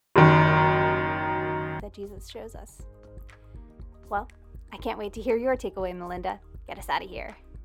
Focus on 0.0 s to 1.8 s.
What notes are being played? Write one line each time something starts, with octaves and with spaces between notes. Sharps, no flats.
F#1 F#2 D#3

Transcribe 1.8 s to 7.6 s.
that Jesus shows us. Well, I can't wait to hear your takeaway, Melinda. Get us out of here.